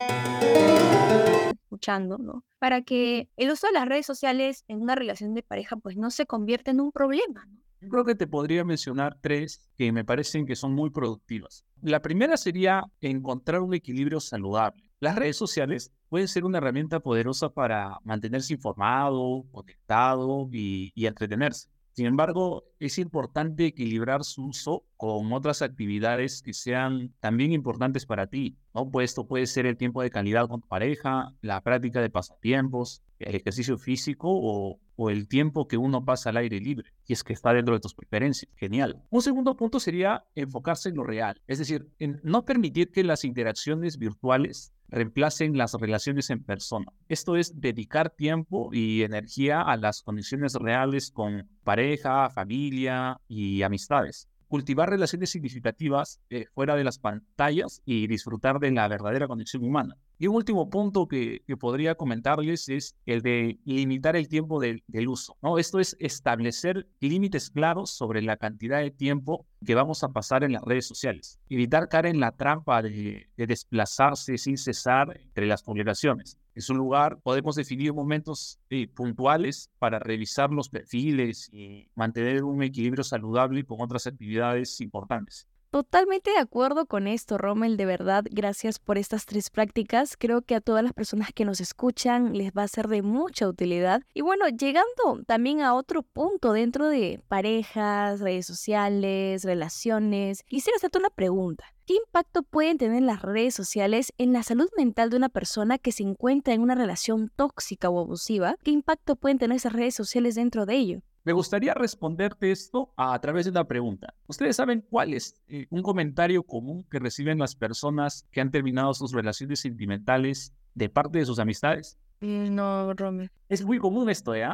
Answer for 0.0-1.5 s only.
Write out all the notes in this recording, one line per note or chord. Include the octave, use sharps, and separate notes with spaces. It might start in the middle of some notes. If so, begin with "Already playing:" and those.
Already playing: B3
B2
B2
A#3 C#4
G3 D#4
E4
B2 F4
C#3 G4
A3
F3
C5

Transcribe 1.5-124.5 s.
escuchando, ¿no? Para que el uso de las redes sociales en una relación de pareja pues no se convierta en un problema, ¿no? Yo creo que te podría mencionar tres que me parecen que son muy productivas. La primera sería encontrar un equilibrio saludable. Las redes sociales pueden ser una herramienta poderosa para mantenerse informado, conectado y, entretenerse. Sin embargo, es importante equilibrar su uso con otras actividades que sean también importantes para ti. ¿no? Pues esto puede ser el tiempo de calidad con tu pareja, la práctica de pasatiempos, el ejercicio físico o, o el tiempo que uno pasa al aire libre, y es que está dentro de tus preferencias. Genial. Un segundo punto sería enfocarse en lo real, es decir, en no permitir que las interacciones virtuales reemplacen las relaciones en persona. Esto es dedicar tiempo y energía a las condiciones reales con pareja, familia y amistades cultivar relaciones significativas eh, fuera de las pantallas y disfrutar de la verdadera conexión humana. Y un último punto que, podría comentarles es el de limitar el tiempo del uso. ¿no? Esto es establecer límites claros sobre la cantidad de tiempo que vamos a pasar en las redes sociales. Evitar caer en la trampa de, desplazarse sin cesar entre las publicaciones. En su lugar, podemos definir momentos eh, puntuales para revisar los perfiles y mantener un equilibrio saludable con otras actividades importantes. Totalmente de acuerdo con esto, Rommel, de verdad, gracias por estas tres prácticas. Creo que a todas las personas que nos escuchan les va a ser de mucha utilidad. Y bueno, llegando también a otro punto dentro de parejas, redes sociales, relaciones, quisiera hacerte una pregunta. ¿Qué impacto pueden tener las redes sociales en la salud mental de una persona que se encuentra en una relación tóxica o abusiva? ¿Qué impacto pueden tener esas redes sociales dentro de ello? Me gustaría responderte esto a través de una pregunta. ¿Ustedes saben cuál es eh, un comentario común que reciben las personas que han terminado sus relaciones sentimentales de parte de sus amistades? Mm, no, Rome. Es muy común esto, ¿ya?